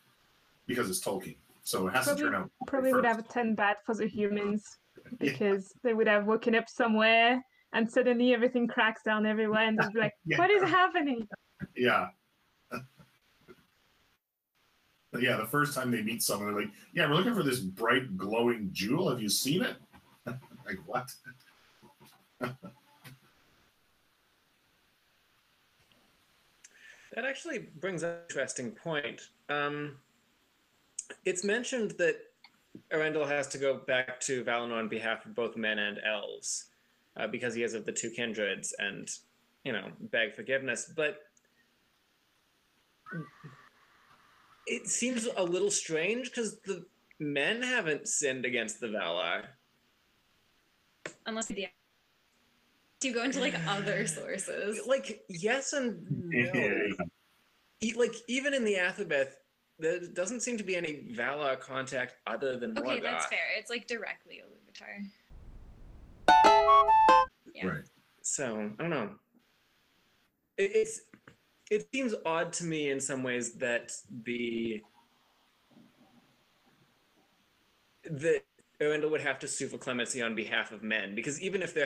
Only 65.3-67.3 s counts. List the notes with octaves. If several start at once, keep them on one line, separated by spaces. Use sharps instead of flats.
F#5 A5
G#4 E5
C#6
A5
C5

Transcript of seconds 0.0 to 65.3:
because it's Tolkien. So it has probably, to turn out. Probably would have turned bad for the humans because yeah. they would have woken up somewhere and suddenly everything cracks down everywhere and they'll be like, yeah. what is happening? Yeah. yeah, the first time they meet someone, they're like, yeah, we're looking for this bright glowing jewel. Have you seen it? like, what? that actually brings up an interesting point. Um, it's mentioned that Eärendil has to go back to Valinor on behalf of both men and elves uh, because he is of the two kindreds and, you know, beg forgiveness. But it seems a little strange because the men haven't sinned against the Valar. Unless the do you go into like other sources? Like yes and no. like even in the Athrabeth, there doesn't seem to be any Valar contact other than Okay, that's fair. It's like directly Iluvatar.